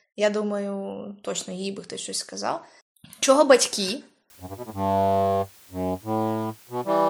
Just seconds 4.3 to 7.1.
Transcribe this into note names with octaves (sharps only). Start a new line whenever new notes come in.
F#2
G2
B2
A2
G2
F#2
A2
B2
E3 G3